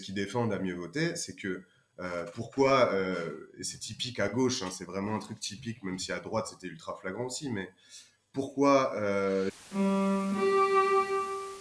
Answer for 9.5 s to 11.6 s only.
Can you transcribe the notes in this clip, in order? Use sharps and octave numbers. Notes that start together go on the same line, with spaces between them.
G3
G4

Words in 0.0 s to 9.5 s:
qu'ils défendent à mieux voter, c'est que pourquoi, et c'est typique à gauche, hein, c'est vraiment un truc typique, même si à droite c'était ultra flagrant aussi, mais pourquoi